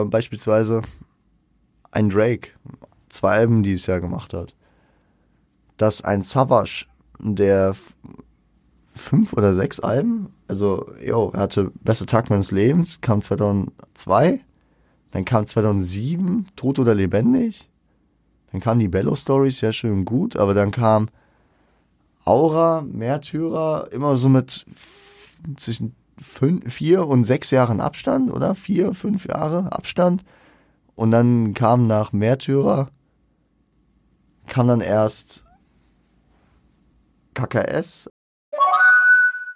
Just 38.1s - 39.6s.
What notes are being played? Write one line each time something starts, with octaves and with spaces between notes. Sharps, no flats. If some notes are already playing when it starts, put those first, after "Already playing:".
D5
C#6
F#5
D#6
F#6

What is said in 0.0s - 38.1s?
beispielsweise ein Drake zwei Alben dieses Jahr gemacht hat. Dass ein Savage, der fünf oder sechs Alben, also, jo, er hatte Beste Tag meines Lebens, kam 2002, dann kam 2007 Tot oder Lebendig, dann kam die Bello Stories, sehr schön und gut, aber dann kam Aura, Märtyrer, immer so mit zwischen fünf, vier und sechs Jahren Abstand, oder? Vier, fünf Jahre Abstand. Und dann kam nach Märtyrer, kam dann erst KKS,